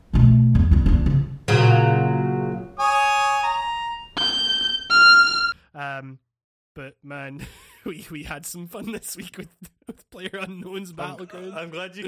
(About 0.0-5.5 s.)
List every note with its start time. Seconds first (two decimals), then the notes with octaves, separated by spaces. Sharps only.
0.13 B2 A3
0.55 E2
0.71 D3 E4
0.86 A#3 D4
1.06 C#3
1.48 A#2 C#3 F#3
2.79 C#5 G#5 D#6
3.43 A#5
4.17 G6
4.90 F6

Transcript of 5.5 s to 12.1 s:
Um but man we we had some fun this week with, with player unknown's battlegrounds I'm glad you